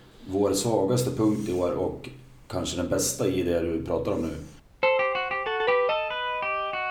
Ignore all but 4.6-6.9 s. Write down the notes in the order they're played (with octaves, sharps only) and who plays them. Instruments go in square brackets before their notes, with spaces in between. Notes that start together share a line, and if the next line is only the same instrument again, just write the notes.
[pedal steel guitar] A4 [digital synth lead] C5
[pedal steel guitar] G4
F#4
G4
[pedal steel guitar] F#4 [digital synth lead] A4
[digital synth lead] A4
[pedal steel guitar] G4 [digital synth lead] B4
[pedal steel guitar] A4 [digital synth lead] D#5
[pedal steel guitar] B4
G4
F#4